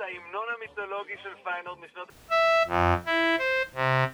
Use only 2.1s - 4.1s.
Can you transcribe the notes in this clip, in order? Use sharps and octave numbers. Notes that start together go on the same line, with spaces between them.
E5
F2
E4
C5
C3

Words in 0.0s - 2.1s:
ההמנון המיתולוגי של פיינורד משנות